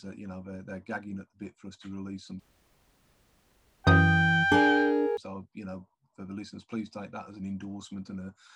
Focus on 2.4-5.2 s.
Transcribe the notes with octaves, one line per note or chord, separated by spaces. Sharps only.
F#2 E3 G5 D#6 G6
D4 G#4 A#4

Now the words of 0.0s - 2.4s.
Uh, you know, they're, they're gagging at the bit for us to release them.